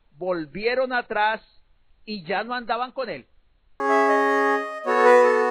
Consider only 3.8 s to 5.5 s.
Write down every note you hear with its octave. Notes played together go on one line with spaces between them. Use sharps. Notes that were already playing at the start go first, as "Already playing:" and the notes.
Already playing: C#4 G#4
E5
D#5
B3 F#4 A4 C#5
A4
B4
A4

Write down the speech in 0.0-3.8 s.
volvieron atrás y ya no andaban con él.